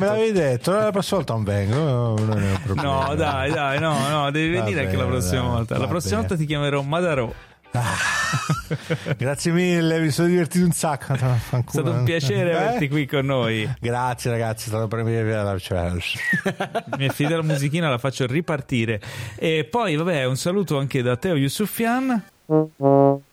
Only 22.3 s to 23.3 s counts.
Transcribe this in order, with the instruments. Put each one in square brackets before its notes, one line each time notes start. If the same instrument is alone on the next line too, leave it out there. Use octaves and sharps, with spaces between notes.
[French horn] D#3
C#3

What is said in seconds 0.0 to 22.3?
me l'avevi detto, la prossima volta non vengo, no, non è un problema. No, dai, dai, no, no, devi Va venire anche la bene, prossima dai, volta. La prossima bene. volta ti chiamerò Madaro. Grazie mille, mi sono divertito un sacco. È stato un piacere averti qui con noi. Grazie ragazzi, è stato per me cioè, Mi affido la musichina, la faccio ripartire. E poi, vabbè, un saluto anche da Teo Yusufian.